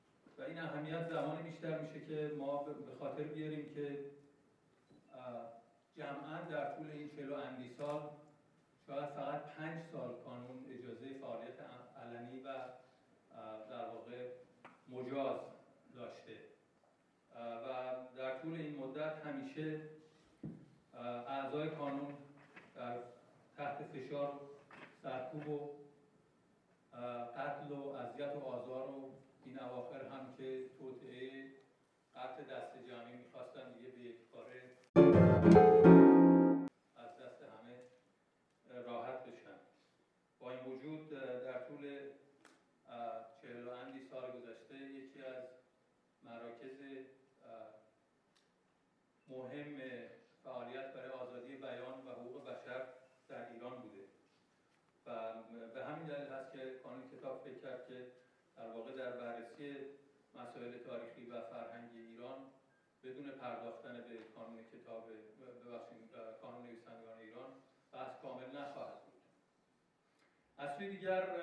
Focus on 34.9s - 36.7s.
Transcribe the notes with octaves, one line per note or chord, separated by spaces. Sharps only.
D3 C#4 F4 G#4 D5
G2 A#2 D#3 F3 C#4 C5
F3 F#3 G#3 D4 E4
G#4 A4 C5 F#5 G#5
F3 B3 C#4 D#4 E4 F#4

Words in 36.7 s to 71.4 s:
از دست همه راحت بشن. با این وجود در طول چهل و اندی سال گذشته یکی از مراکز مهم فعالیت برای آزادی بیان و حقوق بشر در ایران بوده. و به همین دلیل هست که کانون کتاب فکر کرد که در واقع در بررسی مسائل تاریخی و فرهنگی ایران بدون پرداختن به کانون کتاب ببخشید کانون نویسندگان ایران بحث کامل نخواهد از سوی دیگر